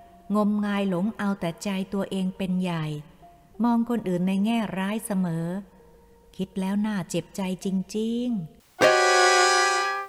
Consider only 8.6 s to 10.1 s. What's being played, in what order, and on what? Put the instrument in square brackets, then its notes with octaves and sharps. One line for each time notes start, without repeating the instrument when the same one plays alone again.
[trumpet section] C#4 G#5 B5 [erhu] F#4 [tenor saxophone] G4 [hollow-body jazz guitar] C5 C#5 D#5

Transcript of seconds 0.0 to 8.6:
งมงายหลงเอาแต่ใจตัวเองเป็นใหญ่มองคนอื่นในแง่ร้ายเสมอคิดแล้วน่าเจ็บใจจริง